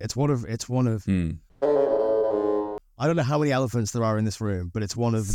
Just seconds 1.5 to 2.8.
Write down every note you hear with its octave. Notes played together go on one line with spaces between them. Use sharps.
C#3
D3
C#3
A2
A2
A2
G#2